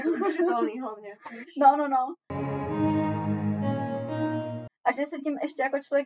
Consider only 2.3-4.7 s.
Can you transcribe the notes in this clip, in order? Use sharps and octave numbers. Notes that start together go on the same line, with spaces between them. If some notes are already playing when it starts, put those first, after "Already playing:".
Already playing: F2 C#3 G#3
G#2 D#3 G#3 D#4
A#2 A#3 C#4
D#4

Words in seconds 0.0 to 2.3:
to udržitelný hlavně. No, no, no.